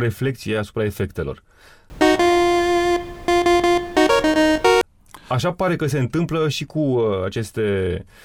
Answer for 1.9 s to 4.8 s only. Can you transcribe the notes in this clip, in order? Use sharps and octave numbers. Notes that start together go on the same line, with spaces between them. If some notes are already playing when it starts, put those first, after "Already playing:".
D#4 F#4
F4
F4
F4
F4
D#4 F#4
A#4 C#5
D#4
D#4
F#4 A#4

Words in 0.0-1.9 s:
reflexie asupra efectelor.